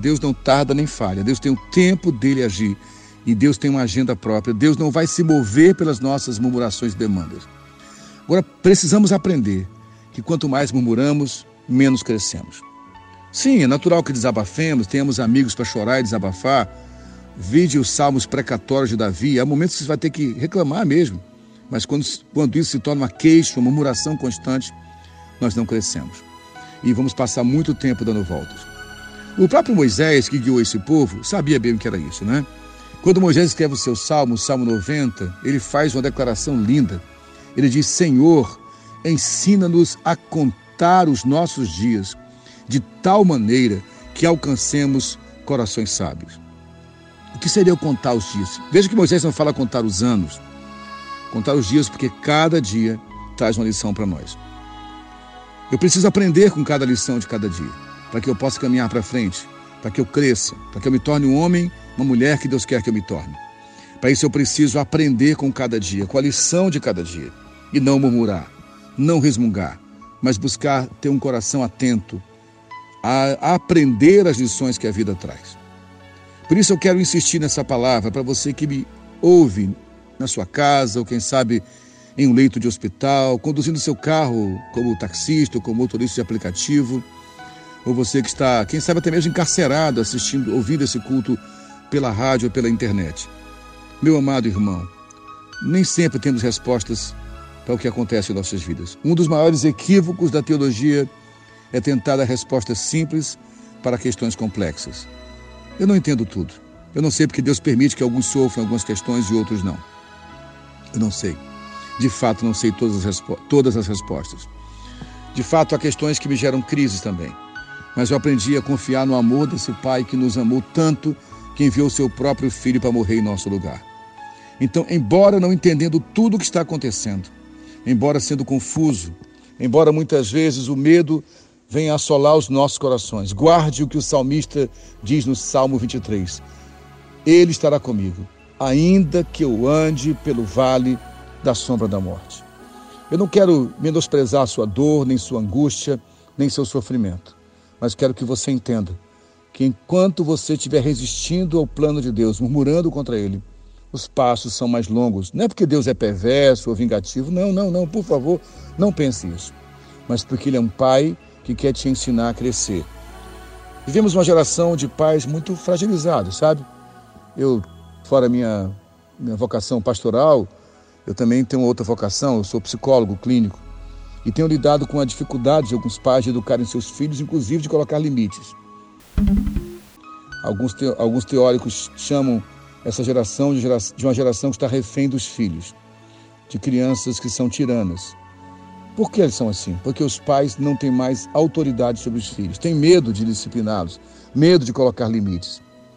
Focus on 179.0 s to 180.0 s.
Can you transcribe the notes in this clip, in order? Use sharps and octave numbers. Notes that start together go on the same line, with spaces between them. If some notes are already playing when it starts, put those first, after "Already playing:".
G#3
G3
B3
D4
F4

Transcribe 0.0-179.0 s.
Deus não tarda nem falha. Deus tem o tempo dele agir. E Deus tem uma agenda própria. Deus não vai se mover pelas nossas murmurações e demandas. Agora, precisamos aprender que quanto mais murmuramos, menos crescemos. Sim, é natural que desabafemos, tenhamos amigos para chorar e desabafar. Vide os salmos precatórios de Davi. Há momentos que você vai ter que reclamar mesmo. Mas quando, quando isso se torna uma queixa, uma murmuração constante, nós não crescemos. E vamos passar muito tempo dando voltas. O próprio Moisés, que guiou esse povo, sabia bem o que era isso, né? Quando Moisés escreve o seu salmo, o Salmo 90, ele faz uma declaração linda. Ele diz: Senhor, ensina-nos a contar os nossos dias de tal maneira que alcancemos corações sábios. O que seria contar os dias? Veja que Moisés não fala contar os anos, contar os dias, porque cada dia traz uma lição para nós. Eu preciso aprender com cada lição de cada dia, para que eu possa caminhar para frente, para que eu cresça, para que eu me torne um homem, uma mulher que Deus quer que eu me torne. Para isso eu preciso aprender com cada dia, com a lição de cada dia, e não murmurar, não resmungar, mas buscar ter um coração atento a aprender as lições que a vida traz. Por isso eu quero insistir nessa palavra para você que me ouve na sua casa, ou quem sabe em um leito de hospital, conduzindo seu carro como taxista ou como motorista de aplicativo, ou você que está, quem sabe até mesmo encarcerado assistindo, ouvindo esse culto pela rádio ou pela internet. Meu amado irmão, nem sempre temos respostas para o que acontece em nossas vidas. Um dos maiores equívocos da teologia é tentar dar respostas simples para questões complexas. Eu não entendo tudo. Eu não sei porque Deus permite que alguns sofram algumas questões e outros não. Eu não sei. De fato, não sei todas as, todas as respostas. De fato, há questões que me geram crises também. Mas eu aprendi a confiar no amor desse Pai que nos amou tanto que enviou seu próprio filho para morrer em nosso lugar. Então, embora não entendendo tudo o que está acontecendo, embora sendo confuso, embora muitas vezes o medo venha assolar os nossos corações, guarde o que o salmista diz no Salmo 23. Ele estará comigo, ainda que eu ande pelo vale da sombra da morte. Eu não quero menosprezar sua dor, nem sua angústia, nem seu sofrimento, mas quero que você entenda que enquanto você estiver resistindo ao plano de Deus, murmurando contra ele, os passos são mais longos. Não é porque Deus é perverso ou vingativo, não, não, não, por favor, não pense isso. Mas porque Ele é um Pai que quer te ensinar a crescer. Vivemos uma geração de pais muito fragilizados, sabe? Eu, fora minha, minha vocação pastoral, eu também tenho outra vocação, eu sou psicólogo clínico e tenho lidado com a dificuldade de alguns pais de educarem seus filhos, inclusive de colocar limites.